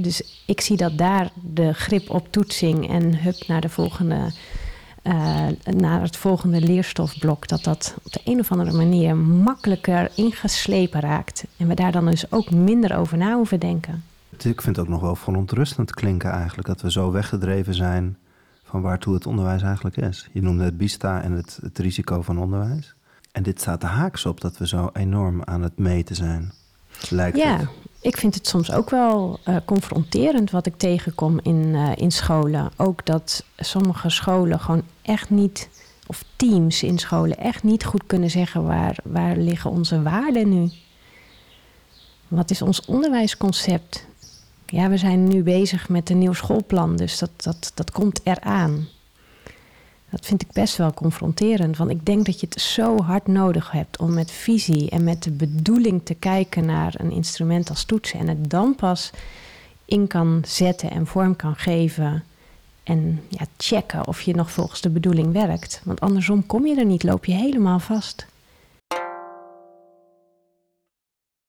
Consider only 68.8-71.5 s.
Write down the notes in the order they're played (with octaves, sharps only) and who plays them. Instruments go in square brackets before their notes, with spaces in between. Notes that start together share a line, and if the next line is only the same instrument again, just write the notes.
[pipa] F3 G3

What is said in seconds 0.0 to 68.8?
Dus ik zie dat daar de grip op toetsing en hup naar de volgende eh, naar het volgende leerstofblok, dat dat op de een of andere manier makkelijker ingeslepen raakt. En we daar dan dus ook minder over na hoeven denken. Ik vind het ook nog wel verontrustend klinken eigenlijk, dat we zo weggedreven zijn van waartoe het onderwijs eigenlijk is. Je noemde het BISTA en het, het risico van onderwijs. En dit staat de haaks op dat we zo enorm aan het meten zijn. Lijkt Ja, het. ik vind het soms ook wel eh, confronterend wat ik tegenkom in, eh, in scholen. Ook dat sommige scholen gewoon echt niet, of teams in scholen, echt niet goed kunnen zeggen waar, waar liggen onze waarden nu. Wat is ons onderwijsconcept? Ja, we zijn nu bezig met een nieuw schoolplan, dus dat, dat, dat komt eraan. Dat vind ik best wel confronterend. Want ik denk dat je het zo hard nodig hebt om met visie en met de bedoeling te kijken naar een instrument als toetsen. En het dan pas in kan zetten en vorm kan geven. En ja, checken of je nog volgens de bedoeling werkt. Want andersom kom je er niet, loop je helemaal vast.